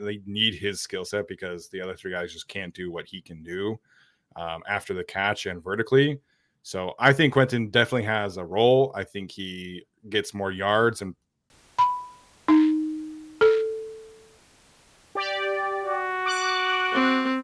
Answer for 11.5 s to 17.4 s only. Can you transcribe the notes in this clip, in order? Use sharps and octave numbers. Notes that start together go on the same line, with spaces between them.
B5
D#4
A4
G4 D5
F#4
D6 F#6
C4